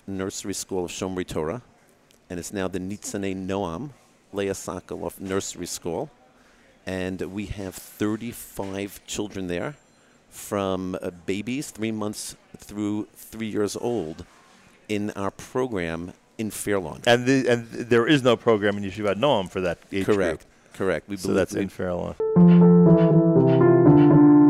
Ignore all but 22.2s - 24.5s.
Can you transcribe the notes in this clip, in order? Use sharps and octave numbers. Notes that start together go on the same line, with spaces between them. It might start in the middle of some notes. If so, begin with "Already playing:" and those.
Already playing: A4
F3
A4
E3
E3
C3
F4
D3
D3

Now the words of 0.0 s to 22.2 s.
Nursery School of Shomrei Torah, and it's now the Nitzanei Noam Leah Sokoloff Nursery School. And we have 35 children there from uh, babies, three months through three years old, in our program in Fairlawn. And the, and there is no program in Yeshivat Noam for that age Correct. group. Correct. We So that's we, in Fairlawn.